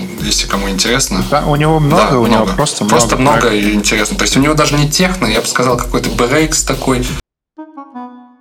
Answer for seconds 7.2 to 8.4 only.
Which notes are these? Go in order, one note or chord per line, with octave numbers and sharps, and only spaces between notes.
D#4
C#4
B3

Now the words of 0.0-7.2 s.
если кому интересно. Да, у него много, да, у много. него просто много. Просто много и интересно. То есть у него даже не техно, я бы сказал, какой-то брейкс такой,